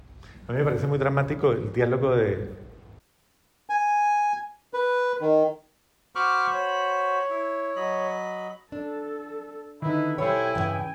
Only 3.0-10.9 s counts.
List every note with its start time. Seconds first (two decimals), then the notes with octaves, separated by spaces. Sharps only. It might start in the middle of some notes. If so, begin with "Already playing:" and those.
3.70 G#5
4.74 B4
5.21 D#3
6.15 F#4 C5 B5 C#6 D6 F6
6.53 C#5
7.30 E4
7.76 F#3 D#5 B5
8.72 D4 A4
9.82 D3 D#3 D#4 E4 B4
10.18 B1 G3 E4 A4 C5 C#5 G5 G#5
10.55 E2 G2 A#2 C#3 E3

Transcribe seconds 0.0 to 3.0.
A mí me parece muy dramático el diálogo de,